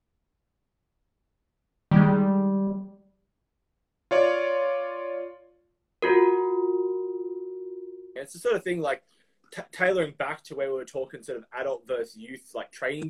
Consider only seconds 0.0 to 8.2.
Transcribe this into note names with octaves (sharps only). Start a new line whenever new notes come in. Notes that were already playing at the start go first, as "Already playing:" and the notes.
D#3 G3 G#3
F4 C#5 D5
F4 F#4 A#4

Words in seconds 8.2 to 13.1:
It's the sort of thing like t- tailoring back to where we were talking sort of adult versus youth, like training